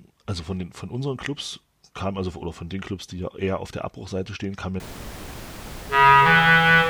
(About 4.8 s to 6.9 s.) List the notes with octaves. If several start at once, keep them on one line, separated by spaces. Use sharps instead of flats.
C#3
E3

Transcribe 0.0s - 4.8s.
also von den, von unseren Clubs kam, also, oder von den Clubs, die ja eher auf der Abbruchseite stehen, kam ja